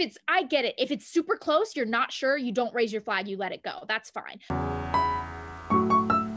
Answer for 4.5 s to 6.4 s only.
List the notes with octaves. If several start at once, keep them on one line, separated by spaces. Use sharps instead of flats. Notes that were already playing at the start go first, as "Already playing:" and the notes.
Already playing: E2 C#3 F#3
B5
A2 F#3 C#6
C#6
E6